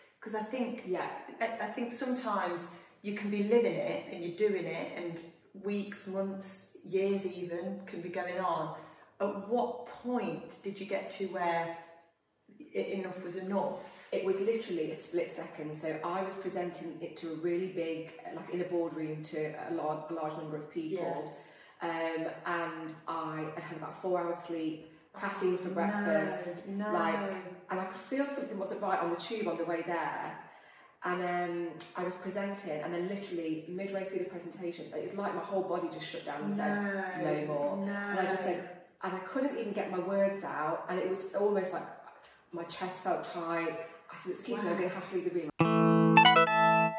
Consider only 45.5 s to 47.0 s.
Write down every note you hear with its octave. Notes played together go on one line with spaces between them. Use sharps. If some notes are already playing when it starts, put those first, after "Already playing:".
E3 A3
A5
F#5 B5
B4 E5
E5 A5